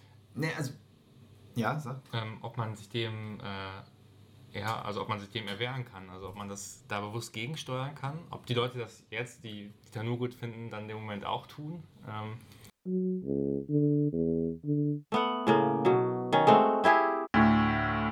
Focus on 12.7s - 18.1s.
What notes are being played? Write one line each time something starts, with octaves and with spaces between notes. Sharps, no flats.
F#3
C#2
D3
E2
D3
A3 B3 F#5
A2 C#3 A#3
B2 F#3
D#3 C#4
G#3 A3 C4 F#4
C4 E4 G4 G#4
D2 A2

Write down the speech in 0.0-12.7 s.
Ne, also, ja, sag. ähm, ob man sich dem, äh, ja, also ob man sich dem erwehren kann, also ob man das da bewusst gegensteuern kann, ob die Leute das jetzt, die die da nur gut finden, dann dem Moment auch tun ähm,